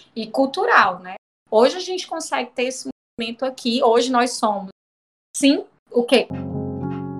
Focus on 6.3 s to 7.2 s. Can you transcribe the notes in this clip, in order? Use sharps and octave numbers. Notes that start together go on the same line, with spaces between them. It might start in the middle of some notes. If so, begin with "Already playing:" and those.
Already playing: F#2 C#3 G#3 C4
F#2 C#3 G#3 C4
C#3 F#3 C#4